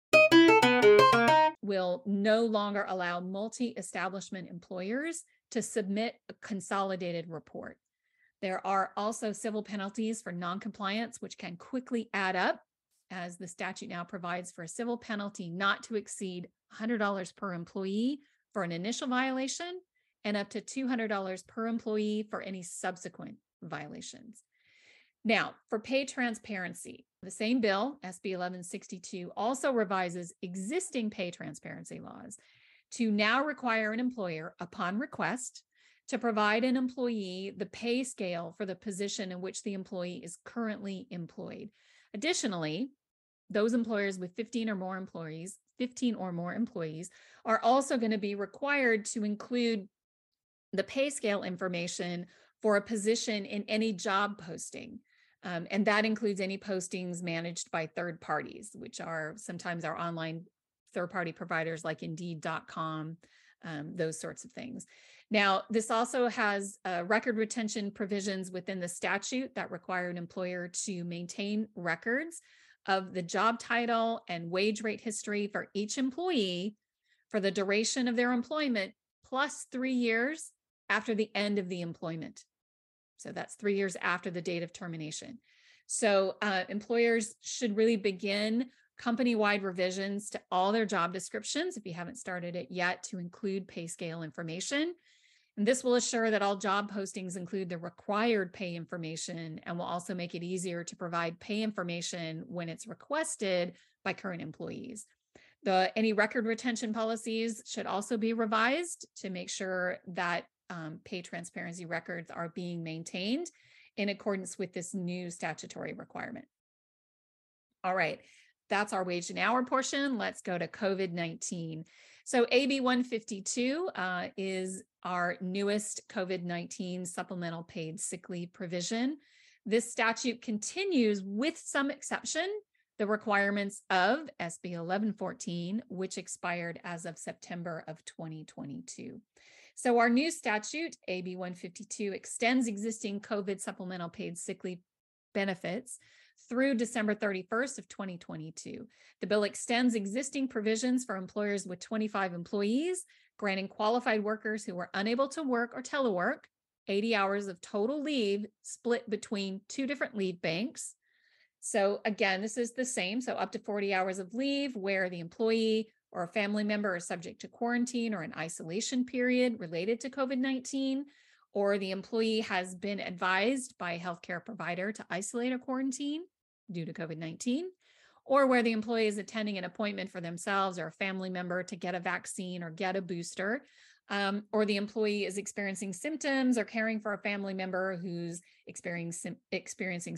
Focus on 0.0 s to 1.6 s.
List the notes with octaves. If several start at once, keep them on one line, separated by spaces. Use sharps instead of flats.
D#5
E4
A4
B3
G#3
C5
A#3
D#4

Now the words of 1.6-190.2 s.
will no longer allow multi-establishment employers to submit a consolidated report. There are also civil penalties for noncompliance, which can quickly add up, as the statute now provides for a civil penalty not to exceed $100 per employee for an initial violation and up to $200 per employee for any subsequent violations. Now, for pay transparency, the same bill, SB 1162, also revises existing pay transparency laws to now require an employer, upon request, to provide an employee the pay scale for the position in which the employee is currently employed. Additionally, those employers with 15 or more employees, 15 or more employees, are also going to be required to include the pay scale information for a position in any job posting. Um, and that includes any postings managed by third parties, which are sometimes our online third party providers like Indeed.com, um, those sorts of things. Now, this also has uh, record retention provisions within the statute that require an employer to maintain records of the job title and wage rate history for each employee for the duration of their employment plus three years after the end of the employment. So that's three years after the date of termination. So uh, employers should really begin company wide revisions to all their job descriptions, if you haven't started it yet, to include pay scale information. And this will assure that all job postings include the required pay information and will also make it easier to provide pay information when it's requested by current employees. The any record retention policies should also be revised to make sure that um, pay transparency records are being maintained in accordance with this new statutory requirement. All right, that's our wage and hour portion. Let's go to COVID 19. So, AB 152 uh, is our newest COVID 19 supplemental paid sick leave provision. This statute continues with some exception the requirements of SB 1114, which expired as of September of 2022. So, our new statute, AB 152, extends existing COVID supplemental paid sick leave benefits through December 31st of 2022. The bill extends existing provisions for employers with 25 employees, granting qualified workers who were unable to work or telework 80 hours of total leave split between two different leave banks so again, this is the same. So up to 40 hours of leave where the employee or a family member is subject to quarantine or an isolation period related to COVID 19, or the employee has been advised by a healthcare provider to isolate or quarantine due to COVID 19, or where the employee is attending an appointment for themselves or a family member to get a vaccine or get a booster um, or the employee is experiencing symptoms or caring for a family member who's experiencing experiencing